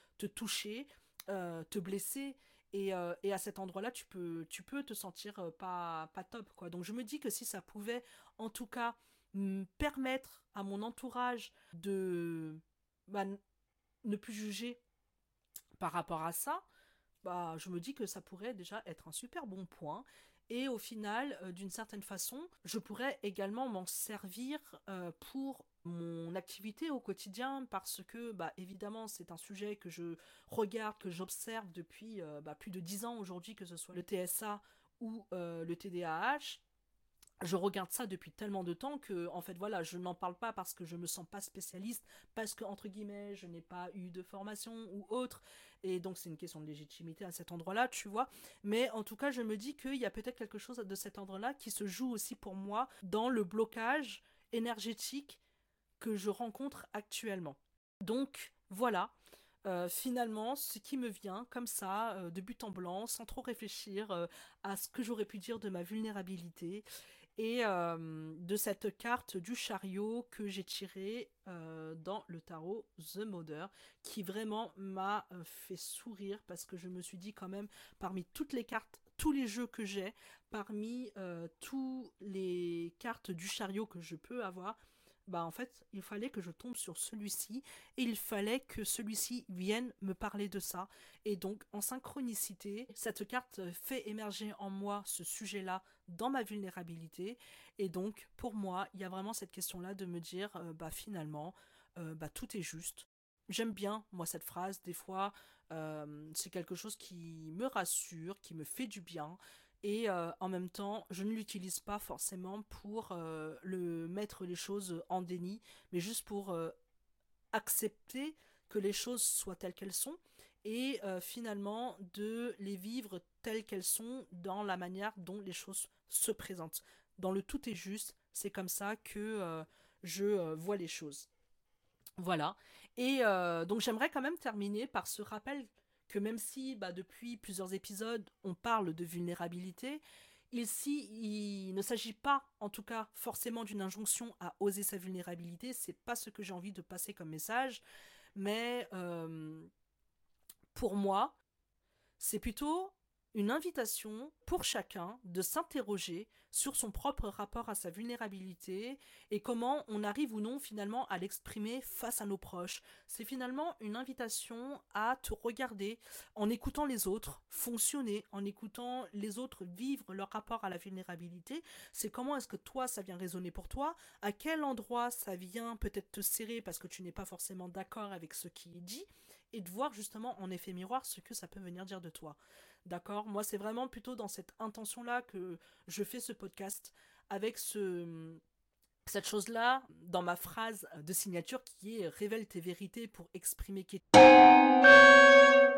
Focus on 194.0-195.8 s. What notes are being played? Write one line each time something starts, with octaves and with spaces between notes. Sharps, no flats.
B3 C4 D#4 F#5 G#5
C#5 G6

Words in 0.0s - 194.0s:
te toucher, te blesser. Euh, et, à cet endroit-là, tu peux, tu peux te sentir euh, pas, pas top. Quoi. Donc je me dis que si ça pouvait, en tout cas, permettre à mon entourage de bah, ne plus juger par rapport à ça, bah, je me dis que ça pourrait déjà être un super bon point. Et au final, euh, d'une certaine façon, je pourrais également m'en servir pour mon activité au quotidien parce que bah évidemment c'est un sujet que je regarde que j'observe depuis euh, bah, plus de dix ans aujourd'hui que ce soit le TSA ou euh, le TDAH je regarde ça depuis tellement de temps que en fait voilà je n'en parle pas parce que je me sens pas spécialiste parce que entre guillemets je n'ai pas eu de formation ou autre. Et donc c'est une question de légitimité à cet endroit là tu vois. Mais en tout cas je me dis qu'il y a peut-être quelque chose de cet endroit là qui se joue aussi pour moi dans le blocage énergétique que je rencontre actuellement. Donc voilà, euh, finalement, ce qui me vient comme ça, euh, de but en blanc, sans trop réfléchir euh, à ce que j'aurais pu dire de ma vulnérabilité et de cette carte du chariot que j'ai tirée dans le tarot The Mother, qui vraiment m'a fait sourire parce que je me suis dit quand même, parmi toutes les cartes tous les jeux que j'ai, parmi tous les cartes du chariot que je peux avoir, bah en fait, il fallait que je tombe sur celui-ci et il fallait que celui-ci vienne me parler de ça. Et donc, en synchronicité, cette carte fait émerger en moi ce sujet-là dans ma vulnérabilité. Et donc, pour moi, il y a vraiment cette question-là de me dire, euh, bah finalement, euh, bah tout est juste. J'aime bien, moi, cette phrase. Des fois, euh, c'est quelque chose qui me rassure, qui me fait du bien et euh, en même temps je ne l'utilise pas forcément pour euh, le mettre les choses en déni mais juste pour euh, accepter que les choses soient telles qu'elles sont et finalement de les vivre telles qu'elles sont dans la manière dont les choses se présentent. Dans le tout est juste c'est comme ça que je vois les choses. Voilà. Et donc j'aimerais quand même terminer par ce rappel même si bah, depuis plusieurs épisodes on parle de vulnérabilité, ici il ne s'agit pas en tout cas forcément d'une injonction à oser sa vulnérabilité, c'est pas ce que j'ai envie de passer comme message, mais euh, pour moi c'est plutôt une invitation pour chacun de s'interroger sur son propre rapport à sa vulnérabilité et comment on arrive ou non finalement à l'exprimer face à nos proches. C'est finalement une invitation à te regarder en écoutant les autres fonctionner, en écoutant les autres vivre leur rapport à la vulnérabilité. C'est comment est-ce que toi ça vient résonner pour toi, à quel endroit ça vient peut-être te serrer parce que tu n'es pas forcément d'accord avec ce qui est dit? Et de voir justement en effet miroir ce que ça peut venir dire de toi. D'accord? Moi, c'est vraiment plutôt dans cette intention-là que je fais ce podcast, avec ce, cette chose-là, dans ma phrase de signature qui est révèle tes vérités pour exprimer qui